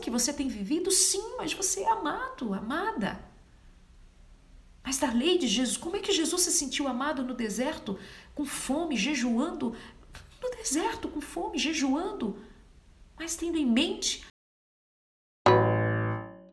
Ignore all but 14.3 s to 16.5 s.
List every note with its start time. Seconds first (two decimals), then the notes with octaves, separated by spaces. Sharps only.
15.46 A1 F#3 B4